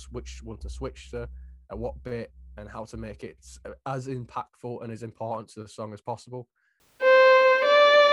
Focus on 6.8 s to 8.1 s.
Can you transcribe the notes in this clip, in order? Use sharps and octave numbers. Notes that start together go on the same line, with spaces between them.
C5
D5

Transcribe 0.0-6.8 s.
switch one to switch to at what bit and how to make it as impactful and as important to the song as possible.